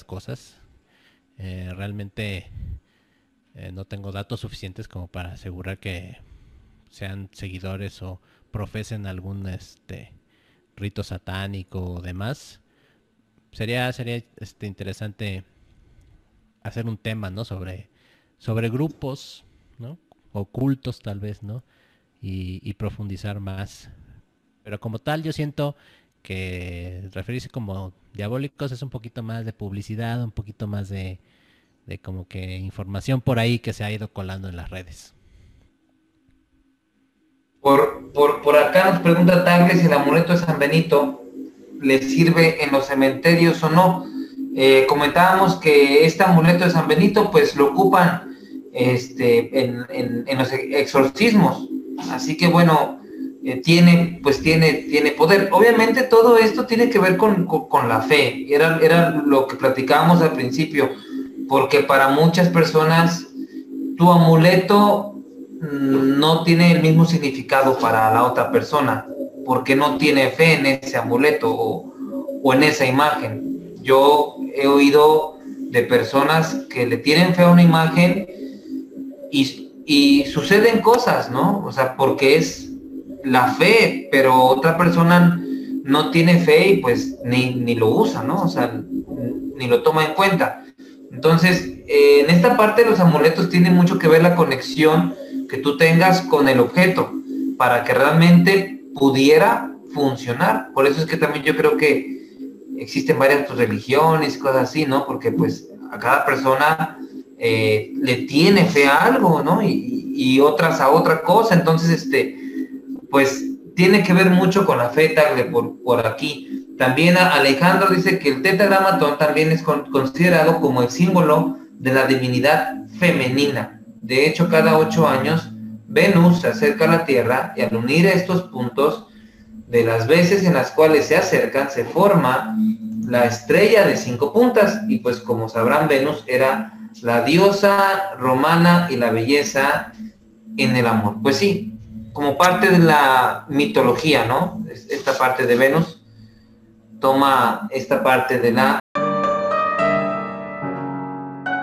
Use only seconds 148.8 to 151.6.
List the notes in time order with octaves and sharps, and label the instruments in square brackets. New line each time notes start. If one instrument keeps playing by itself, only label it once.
[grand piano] D3 G3 A#3 D5 D6
D5 D6
D#5 D#6
D3 G3 A#3 E5 E6
C#3 F#3 A#3 C#4
C#4 F#5 F#6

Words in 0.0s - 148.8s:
cosas. Eh, realmente no tengo datos suficientes como para asegurar que sean seguidores o profesen algún este rito satánico o demás. Sería, sería este, interesante hacer un tema, ¿no? Sobre, sobre grupos, ¿no? Ocultos tal vez, ¿no? Y, y profundizar más. Pero como tal, yo siento que referirse como diabólicos es un poquito más de publicidad, un poquito más de, de como que información por ahí que se ha ido colando en las redes. Por, por, por acá nos pregunta Tagle si el amuleto de San Benito le sirve en los cementerios o no. Eh, comentábamos que este amuleto de San Benito pues lo ocupan este, en, en, los exorcismos. Así que bueno, eh, tiene, pues tiene, tiene poder. Obviamente todo esto tiene que ver con, con, la fe. Era, era lo que platicábamos al principio, porque para muchas personas tu amuleto no tiene el mismo significado para la otra persona, porque no tiene fe en ese amuleto o, en esa imagen. Yo he oído de personas que le tienen fe a una imagen y, y suceden cosas, ¿no? O sea, porque es la fe, pero otra persona no tiene fe y pues ni, ni lo usa, ¿no? O sea, ni lo toma en cuenta. Entonces, eh, en esta parte los amuletos tienen mucho que ver la conexión que tú tengas con el objeto para que realmente pudiera funcionar. Por eso es que también yo creo que existen varias pues, religiones y cosas así, ¿no? Porque pues a cada persona eh, le tiene fe a algo, ¿no? Y, otras a otra cosa. Entonces, este, pues tiene que ver mucho con la fe de por, por aquí. También Alejandro dice que el tetragramatón también es considerado como el símbolo de la divinidad femenina. De hecho, cada ocho años, Venus se acerca a la Tierra y al unir estos puntos, de las veces en las cuales se acercan, se forma la estrella de cinco puntas. Y pues como sabrán, Venus era la diosa romana y la belleza en el amor. Pues sí, como parte de la mitología, ¿no? Esta parte de Venus toma esta parte de la